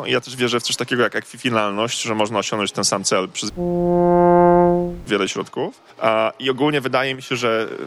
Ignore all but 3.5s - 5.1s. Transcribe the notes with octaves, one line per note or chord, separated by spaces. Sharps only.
F3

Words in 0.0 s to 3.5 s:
Ja też wierzę w coś takiego jak ekwifinalność, że można osiągnąć ten sam cel przez